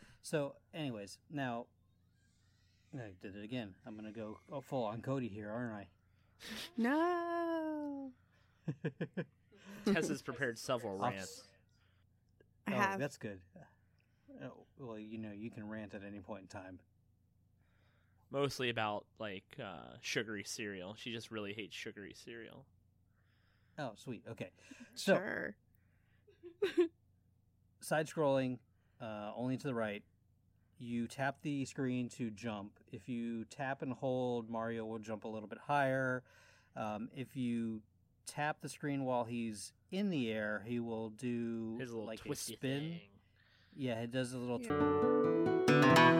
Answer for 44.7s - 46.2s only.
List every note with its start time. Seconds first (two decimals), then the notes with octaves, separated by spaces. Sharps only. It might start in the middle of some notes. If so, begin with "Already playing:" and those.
Already playing: F#2 D3
44.80 D4
45.02 B3
45.24 E3
45.46 F#4
45.68 D3 B3
45.82 C3
45.90 E3
45.96 B2